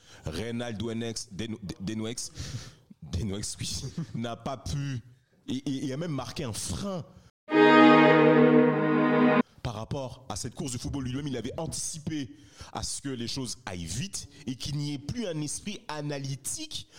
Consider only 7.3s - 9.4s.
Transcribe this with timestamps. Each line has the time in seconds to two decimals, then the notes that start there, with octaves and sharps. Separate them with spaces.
7.53 D#3 B3 D#4 G#4
8.73 D#3 G#3 B3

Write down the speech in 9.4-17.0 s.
par rapport à cette course de football lui-même, il avait anticipé à ce que les choses aillent vite et qu'il n'y ait plus un esprit analytique